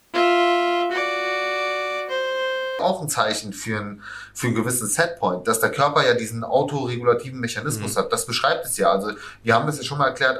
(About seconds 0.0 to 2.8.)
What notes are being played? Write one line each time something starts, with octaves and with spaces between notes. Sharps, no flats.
F4 E5
F#4 D5
C5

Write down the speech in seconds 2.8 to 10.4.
auch ein Zeichen für, ein, für einen gewissen Setpoint, dass der Körper ja diesen autoregulativen Mechanismus mhm. hat. Das beschreibt es ja. Also wir haben es ja schon mal erklärt